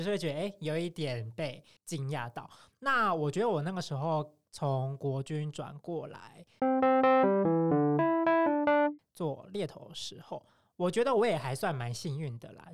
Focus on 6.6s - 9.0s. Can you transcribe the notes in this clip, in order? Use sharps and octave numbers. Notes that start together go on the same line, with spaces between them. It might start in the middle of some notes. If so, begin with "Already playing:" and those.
C4
C4
C4
G3
E3
D3
E4
E4
D4
D4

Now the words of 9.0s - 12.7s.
做猎头的时候，我觉得我也还算蛮幸运的啦。